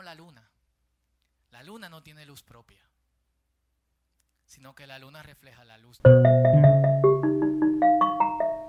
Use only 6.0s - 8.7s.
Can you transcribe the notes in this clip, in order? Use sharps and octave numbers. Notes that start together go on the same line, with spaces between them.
B2 C5
E5
E5
D3
C#3 E5
E5
G4
D#4
D#4
D#4
F5
C#6
A#5
E5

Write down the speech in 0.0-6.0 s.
la luna. La luna no tiene luz propia, sino que la luna refleja la luz